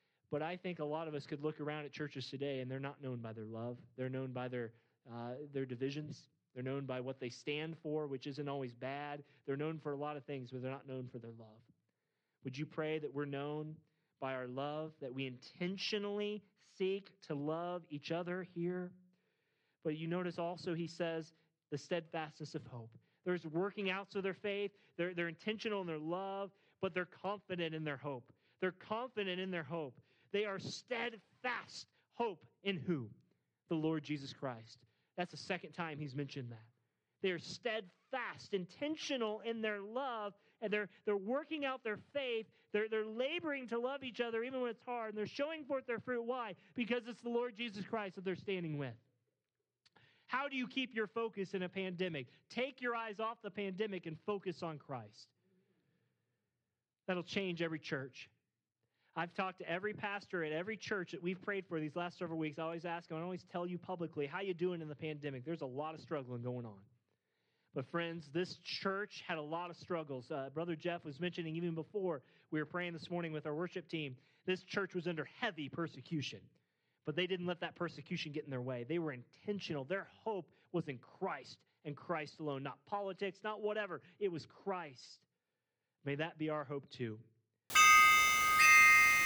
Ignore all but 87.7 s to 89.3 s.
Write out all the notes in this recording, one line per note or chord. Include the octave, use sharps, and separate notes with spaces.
D#6 G6 C7 C#7 E7 F#7
A#6 C7 D#7 E7